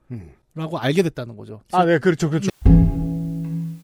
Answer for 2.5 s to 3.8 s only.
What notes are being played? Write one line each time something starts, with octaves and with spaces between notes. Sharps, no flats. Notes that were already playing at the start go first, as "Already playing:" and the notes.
E3 C#4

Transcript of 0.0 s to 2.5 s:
음. 라고 알게 됐다는 거죠. 아, 네, 그렇죠, 그렇죠.